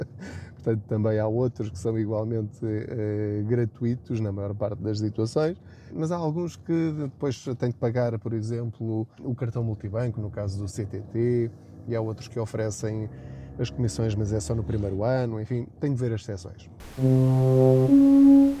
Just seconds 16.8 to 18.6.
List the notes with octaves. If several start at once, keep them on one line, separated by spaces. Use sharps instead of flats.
C3
C#4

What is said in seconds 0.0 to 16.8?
portanto, também há outros que são igualmente eh, gratuitos na maior parte das situações, mas há alguns que depois têm de pagar, por exemplo, o cartão multibanco, no caso do CTT, e há outros que oferecem as comissões, mas é só no primeiro ano, enfim, tem de ver as exceções.